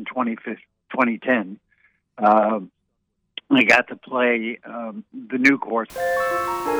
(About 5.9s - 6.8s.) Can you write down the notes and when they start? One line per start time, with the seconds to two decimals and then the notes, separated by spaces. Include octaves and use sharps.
5.96 C5 F5 A6
6.17 C#6 E6
6.31 F4
6.48 A#5
6.66 D4 A4 A#4 G#5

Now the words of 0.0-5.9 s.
2010, 2010 uh, I got to play um, the new course,